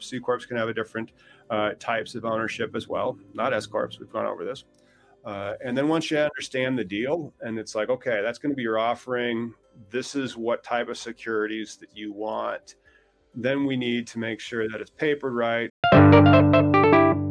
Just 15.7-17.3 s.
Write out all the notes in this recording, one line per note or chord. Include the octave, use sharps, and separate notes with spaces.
F5
G2 D3 G3 C5 E5
A#4 D5
F5
C5 E5
C5 E5
G4
A4
E4 G4